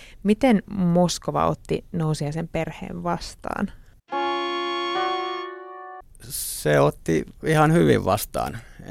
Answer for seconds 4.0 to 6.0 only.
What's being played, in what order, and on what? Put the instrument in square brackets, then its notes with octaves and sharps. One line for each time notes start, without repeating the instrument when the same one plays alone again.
[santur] C#4 [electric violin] F4 C#6
[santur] F#4 D5